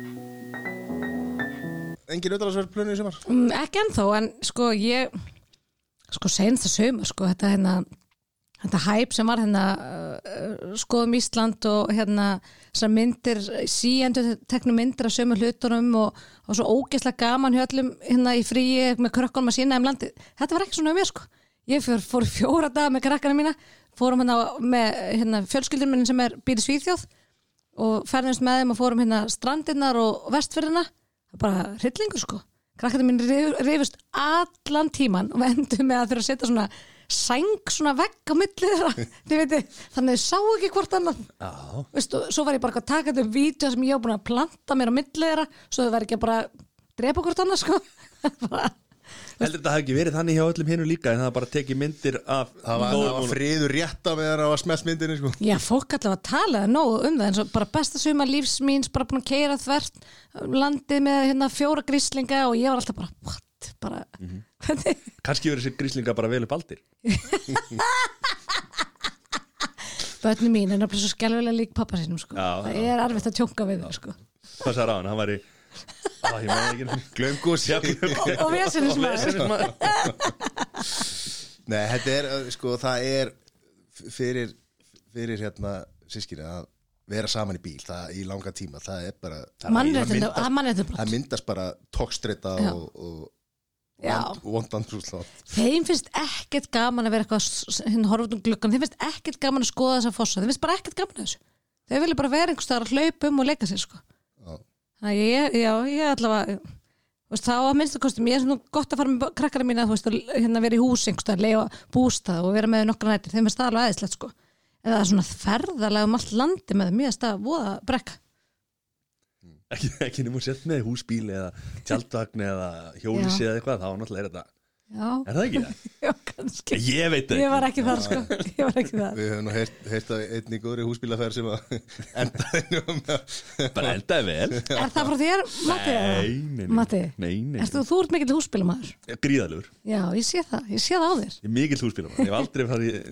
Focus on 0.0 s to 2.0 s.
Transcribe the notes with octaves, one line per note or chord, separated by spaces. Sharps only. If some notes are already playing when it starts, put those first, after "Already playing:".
Already playing: B2 A#6
B3
B2
A#6
F#3 B6
E2
A#6
B3
C#3 A6
E3